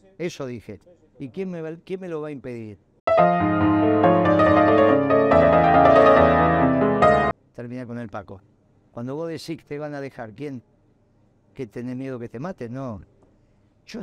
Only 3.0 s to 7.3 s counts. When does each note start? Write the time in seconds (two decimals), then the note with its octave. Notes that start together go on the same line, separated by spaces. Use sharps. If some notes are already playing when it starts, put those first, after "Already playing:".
3.07 E5
3.18 F3 D#5 F5
3.40 G#2
3.61 G#2
3.82 A3
4.03 F3 C#5
4.25 G#2 D5
4.39 D#5
4.46 G#2 D5
4.56 D#5 F5
4.68 A3 D5
4.78 C#5
4.89 C#3 D5
5.10 A3 C#5 D#5
5.31 E2 D5 E5
5.42 D5 E5
5.53 E3 D#5 F5
5.64 F5 G5
5.74 C#3 D#5 F5
5.85 D5 E5
5.96 A3 C#5 D#5
6.06 C#5 D#5
6.16 E2 D5 E5
6.38 E3
6.59 C3
6.81 G#3
7.02 D2 D#5 F5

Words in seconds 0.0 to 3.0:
Eso dije. ¿Y quién me, quién me lo va a impedir